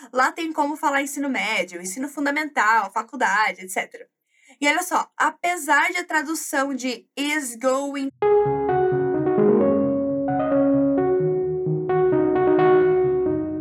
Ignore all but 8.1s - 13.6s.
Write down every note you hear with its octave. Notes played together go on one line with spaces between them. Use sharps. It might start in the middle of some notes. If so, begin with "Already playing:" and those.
C#2 G#4 G#5
C#3
D#2 F#4 F#5
C#3
D#2 D#4
F#4
D#3 G#3 G#4
A#3 A#4
F#2 C#4 C#5
C#3
C#2
C#3 F#5
D#5
C#2 C#4 C#5
C#3
D#2 F#4
D#3
D#2
D#3
C#2 F#4
C#3 D#4
D#2 F#4
D#4
D#3 F#4
C#2
C#3
F#2 D#4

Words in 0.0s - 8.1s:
Lá tem como falar ensino médio, ensino fundamental, faculdade, etc. E olha só, apesar de a tradução de is going